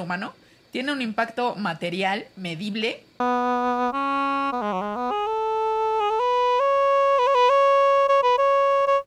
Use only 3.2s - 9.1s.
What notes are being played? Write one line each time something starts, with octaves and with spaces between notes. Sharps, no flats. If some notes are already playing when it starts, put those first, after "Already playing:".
Already playing: B3
C#4
B3
G#3
F#3
G#3
B3
G#4
A4
G#4
A4
B4
C#5
B4
C#5
B4
C#5
C#5
B4
C#5
C#5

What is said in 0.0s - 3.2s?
humano tiene un impacto material medible